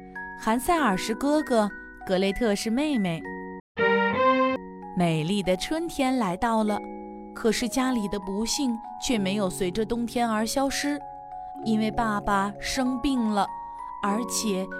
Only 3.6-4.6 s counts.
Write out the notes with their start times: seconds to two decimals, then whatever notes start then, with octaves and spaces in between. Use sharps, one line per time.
3.78 G3 A#4
4.14 C4 C5